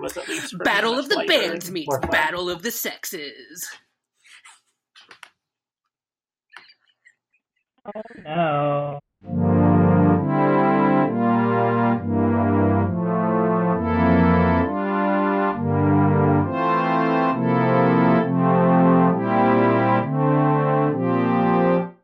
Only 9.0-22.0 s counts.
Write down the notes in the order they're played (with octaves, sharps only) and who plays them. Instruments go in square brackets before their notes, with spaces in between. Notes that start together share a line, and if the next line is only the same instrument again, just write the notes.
[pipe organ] G2 D3 F3 A#3
D3 G3 C4 E4
A#2 G3 A#3 F4
G2 E3 A#3
A2 F3 A3
F2 E3 A#3 E4 A4
G3 D4 F4
G2 D3 G3 A#3
E3 A3 C4 F4 C5
C3 F3 A#3 E4 A4
C3 F3 A3 C4
A#2 G3 C4 E4 G4
D3 A3 C4
A#2 F3 C4 G4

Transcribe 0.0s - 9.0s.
was at least Battle of the Bands meets Battle of the Sexes. Oh no!